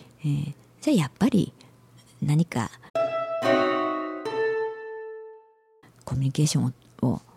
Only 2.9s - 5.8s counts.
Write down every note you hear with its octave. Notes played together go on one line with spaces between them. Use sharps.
E5
B3 C4 D#4 F#4 C#5 E5
A4